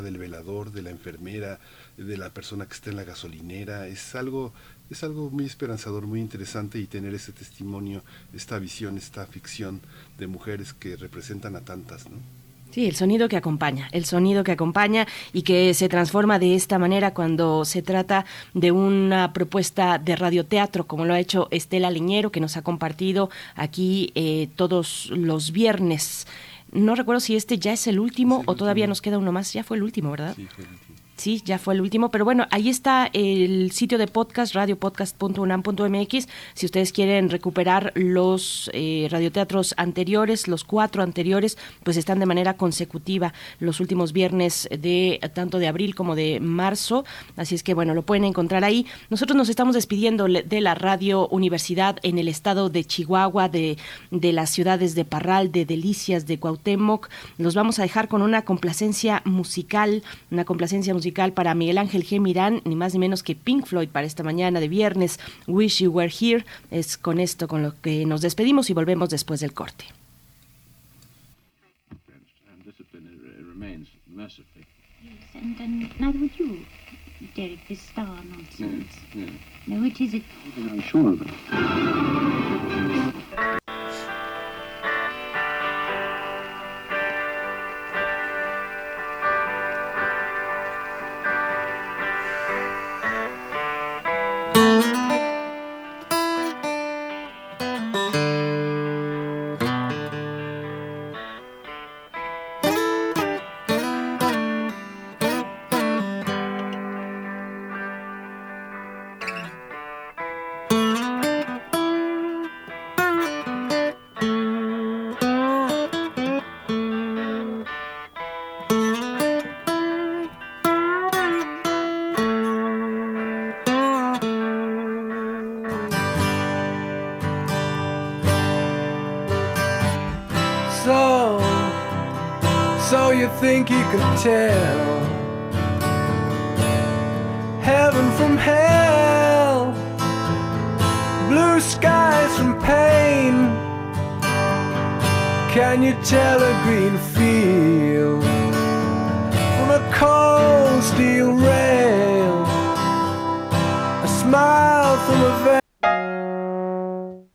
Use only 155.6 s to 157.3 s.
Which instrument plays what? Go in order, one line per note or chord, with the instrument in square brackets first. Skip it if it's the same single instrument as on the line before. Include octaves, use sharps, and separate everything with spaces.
[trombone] F#3 [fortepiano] D#5 F5 G#5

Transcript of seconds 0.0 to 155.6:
del velador, de la enfermera, de la persona que está en la gasolinera, es algo, es algo muy esperanzador, muy interesante y tener ese testimonio, esta visión, esta ficción de mujeres que representan a tantas, ¿no? Sí, el sonido que acompaña, el sonido que acompaña y que se transforma de esta manera cuando se trata de una propuesta de radioteatro, como lo ha hecho Estela Liñero, que nos ha compartido aquí todos los viernes no recuerdo si este ya es el último o todavía nos queda uno más. Ya fue el último, ¿verdad? Sí, fue el último. Sí, ya fue el último, pero bueno, ahí está el sitio de podcast, radiopodcast.unam.mx. Si ustedes quieren recuperar los eh, radioteatros anteriores, los cuatro anteriores, pues están de manera consecutiva los últimos viernes de tanto de abril como de marzo. Así es que bueno, lo pueden encontrar ahí. Nosotros nos estamos despidiendo de la Radio Universidad en el estado de Chihuahua, de, de las ciudades de Parral, de Delicias, de Cuauhtémoc. Nos vamos a dejar con una complacencia musical, una complacencia musical para Miguel Ángel G. Mirán, ni más ni menos que Pink Floyd para esta mañana de viernes. Wish You Were Here. Es con esto con lo que nos despedimos y volvemos después del corte. you pretend